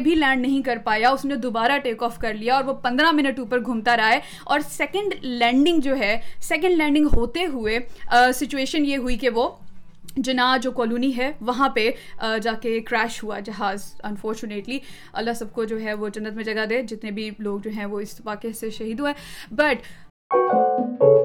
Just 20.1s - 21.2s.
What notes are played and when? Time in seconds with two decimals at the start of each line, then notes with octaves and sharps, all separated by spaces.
20.31 F#4 B4 G5 C#6
20.50 A3 C5 D5 F#5
20.78 B3
21.01 C#3 G#4 A4 B4 C#5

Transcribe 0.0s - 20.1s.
بھی لینڈ نہیں کر پایا، اس نے دوبارہ ٹیک آف کر لیا اور وہ پندرہ منٹ اوپر گھومتا رہا ہے۔ اور سیکنڈ لینڈنگ جو ہے سیکنڈ لینڈنگ ہوتے ہوئے سچویشن یہ ہوئی کہ وہ جنا جو کالونی ہے، وہاں پہ جا کے کریش ہوا جہاز. انفارچونیٹلی اللہ سب کو جو ہے وہ جنت میں جگہ دے. جتنے بھی لوگ جو ہیں وہ اس واقعے سے شہید ہوئے. بٹ